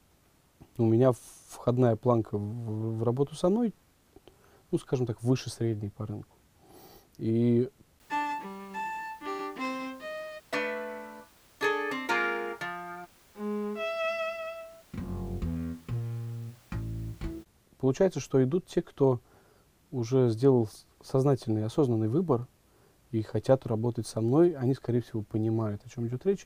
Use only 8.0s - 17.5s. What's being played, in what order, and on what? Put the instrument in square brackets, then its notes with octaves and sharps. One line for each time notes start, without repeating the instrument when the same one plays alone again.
[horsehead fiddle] D4 A5
G3
A5
D4 G4
C4 C5
D#5
[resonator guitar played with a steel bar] A3 D4 B4 E5
D4 G#4 A4
C4
G#3 A#3 C4 F4 A#4
F3
[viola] G#3
E5
[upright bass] F1 F#2
E2
A#2
A1
D2 E4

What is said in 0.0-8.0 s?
у меня входная планка в, в работу со мной, ну, скажем так, выше средней по рынку. И